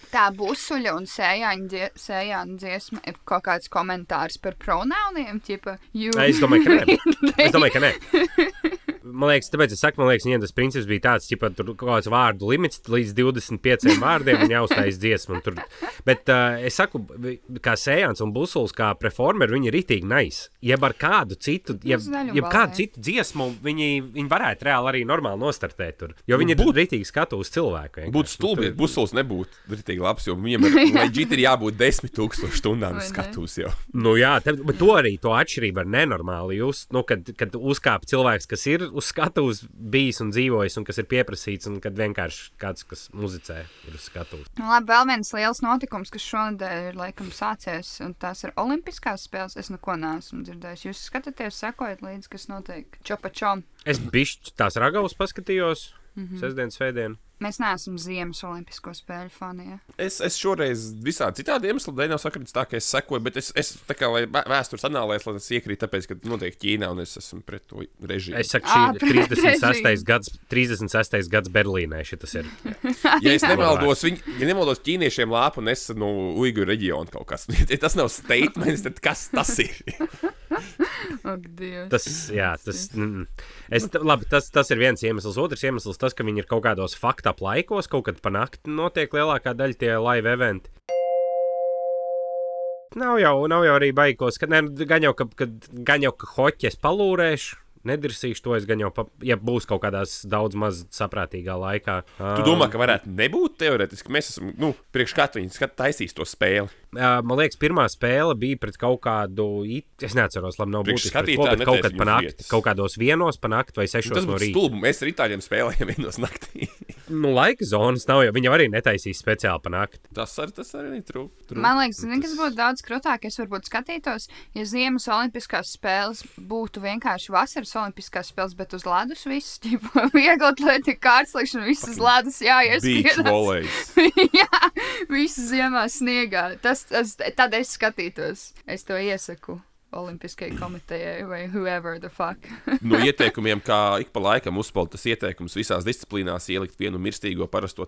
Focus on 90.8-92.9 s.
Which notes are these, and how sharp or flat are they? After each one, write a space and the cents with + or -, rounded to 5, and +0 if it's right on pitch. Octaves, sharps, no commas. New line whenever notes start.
C5 +0 F5 +0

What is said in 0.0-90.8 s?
Tā busuļa un sējāņa dzie sējāņa dziesma ir kaut kāds komentārs par pronauniem, tipa, you. Es domāju, ka nē. Es domāju, ka nē. Man liekas, tāpēc es saku, man liekas, viņiem tas princips bija tāds, ka tur kaut kāds vārdu limits līdz 25 vārdiem un jāuztais dziesma. un Tur. Bet uh, es saku, kā sējāns un busuls, kā performeri, viņi ir itīgi nice. Jeb ar kādu citu, jeb, Uz zaļumu jeb kādu citu dziesmu, viņi, viņi varētu reāli arī normāli nostartēt tur. Jo viņi ir Būt- itīgi skatu uz cilvēku. Būtu stulbi, ja busulis nebūtu rītīgi labs, jo viņam ir, ir jābūt desmit tūkstošu stundām Vai ne? skatus jau. Nu, jā, te, bet to arī to atšķirību var nenormāli just. Nu, kad, kad uzkāpa cilvēks, kas ir uz skatuves bijis un dzīvojis, un kas ir pieprasīts, un kad vienkārši kāds, kas muzicē, ir uz skatuves. Nu, labi, vēl viens liels notikums, kas šonadēļ ir laikam sācies, un tās ir Olimpiskās spēles. Es neko neesmu dzirdējis. Jūs skatāties, sekojat līdzi, kas notiek Čopačom. Es bišķi tās ragavas paskatījos, mm -hmm. sestdien, svētdien. Mēs neesam Ziemas Olimpisko spēļu fani. Ja? Es, es šoreiz visādi citādi iemeslu dēļ nav sakritis tā, ka es sekoju, bet es, es tā kā vēstures anālēs, lai tas iekrīt, tāpēc, ka notiek Ķīnā un es esmu pret to režīmu. Es saku, šī ir pret 36. režīmu. gads, 36. gads Berlīnē. Šitas ir. Ja es nemaldos, viņi, ja nemaldos ķīniešiem lāpu nesa no Uiguru reģiona kaut kas. Ja tas nav statements, tad kas tas ir? Ak. Tas, jā, tas, mm, es, t- labi, tas, tas ir viens iemesls. Otrs iemesls tas, ka viņi ir kaut kādos faktu laikos, kaut kad pa nakti notiek lielākā daļa tie live eventi.